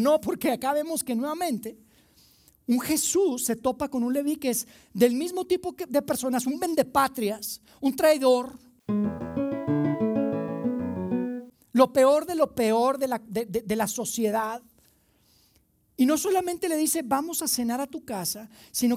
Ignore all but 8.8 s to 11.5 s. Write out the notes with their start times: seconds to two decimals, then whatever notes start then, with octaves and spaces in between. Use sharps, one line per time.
8.89 G#3
9.04 E2
9.21 E2
9.37 C#4
9.52 E4
9.67 D3
9.84 E4
10.00 A3
10.15 C#4
10.32 E3
10.48 C#4
10.64 B3
10.79 F#2
10.96 F#3
11.11 B3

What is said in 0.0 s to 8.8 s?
no, porque acá vemos que nuevamente un Jesús se topa con un Leví que es del mismo tipo de personas, un vendepatrias, un traidor,